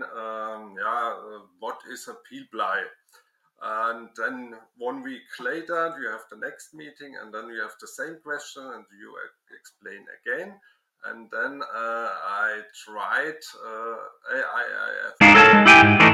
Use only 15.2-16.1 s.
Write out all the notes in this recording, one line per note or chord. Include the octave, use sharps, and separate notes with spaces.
G#3 D4 D#4 F5
A4 A#4 C#5 F#5 A5
G#3
E4 G4 G5 G#5
G#2
E3 A3 D4 D#4